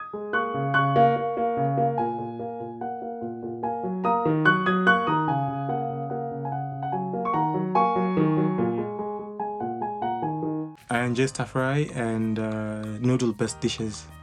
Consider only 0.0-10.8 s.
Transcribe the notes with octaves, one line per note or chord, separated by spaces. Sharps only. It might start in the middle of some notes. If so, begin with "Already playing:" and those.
Already playing: D#6 G#6
G#3
A#3 C#6 F#6
C#3
C#3 C#6 F#6
A#3
A#3
A#3
C#3
A#3
A#2 G#5
A#2
A#3
A#2
A#3 F#5
A#3
A#2
A#2
A#3 G#5
F#3
A#3 A#5 D#6
D#3
F#3 C#6 F#6
F#3 D#6 G#6
A#3 C#6 F#6
D#3 A#5 D#6
C#3 G#5
C#3
A#3 F#5
C#3
A#3 F#5
C#3
G#5
C#3 F#5
C#3
F#5
F#3 G#5
A#3
C#6
D#3 F#5 A#5
F#3
A#3 G#5 C#6
F#3
D#3
F#3
A#2
G#3
G#3
G#3
G#3 G#5
A#2 F#5
G#3 G#5
A#2 F#5 A#5
D#3 G#5
D#3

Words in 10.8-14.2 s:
I enjoy stir fry and uh, noodle-based dishes.